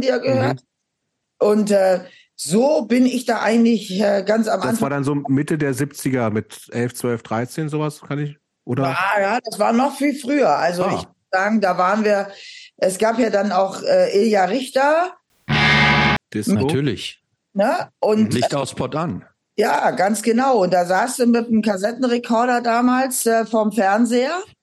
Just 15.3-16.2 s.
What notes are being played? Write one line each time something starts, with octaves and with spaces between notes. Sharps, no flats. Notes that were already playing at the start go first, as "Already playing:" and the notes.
D2 G#3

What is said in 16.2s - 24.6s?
Disco. Natürlich. Ne? Und, Licht aus Spot an. Ja, ganz genau. Und da saß du mit einem Kassettenrekorder damals äh, vorm Fernseher,